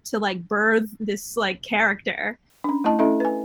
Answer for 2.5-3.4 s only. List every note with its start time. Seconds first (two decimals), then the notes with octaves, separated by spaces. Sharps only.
2.64 C#4 D4
2.84 A3 E4 D#5 A5
2.99 A3 C#4 E4 A4 D#5 E5
3.20 B4 G#5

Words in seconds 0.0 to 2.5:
to like birth this like character.